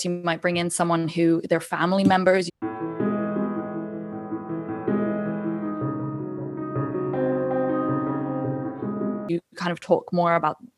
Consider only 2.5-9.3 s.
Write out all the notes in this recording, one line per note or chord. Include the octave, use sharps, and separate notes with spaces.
A2
E3
G#3
E3
G#3
A2
E3
E3
A2
A2
E3
A2
G#3
E3
E3
E3
D#4
C#3
C#3
F#3
C#3
D#4
C#3
F#3
C4
C4
C4
D#4
C#3
C#3
C4
C#3
A2
G#3
G#3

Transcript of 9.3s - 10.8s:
You kind of talk more about